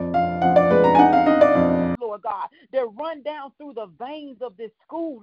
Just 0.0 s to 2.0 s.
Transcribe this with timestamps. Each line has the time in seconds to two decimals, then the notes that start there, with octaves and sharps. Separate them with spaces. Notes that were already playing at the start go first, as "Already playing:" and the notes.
Already playing: F2 D5
0.14 F2 F5
0.42 F3 F#5
0.56 D5
0.71 G#3 B4
0.84 A#5
0.95 G#5
0.99 D#4 F#5
1.13 F5
1.26 D#4 D#5
1.41 D5
1.55 F2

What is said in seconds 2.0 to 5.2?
Lord God, that run down through the veins of this school,